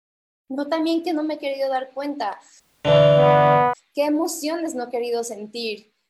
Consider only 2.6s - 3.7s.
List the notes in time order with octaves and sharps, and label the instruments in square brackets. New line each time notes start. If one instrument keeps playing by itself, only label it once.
[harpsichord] D3 E3
[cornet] B3